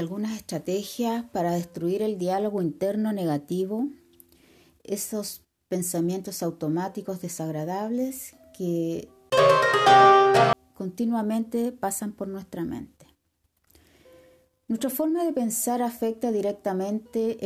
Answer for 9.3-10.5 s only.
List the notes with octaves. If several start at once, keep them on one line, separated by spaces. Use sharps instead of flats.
C5
C3 D#3 C#5
C5
A#4
G#4
C3 D#3 G#3 G4
C3 D#3 G#3 A#3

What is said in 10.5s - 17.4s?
continuamente pasan por nuestra mente. Nuestra forma de pensar afecta directamente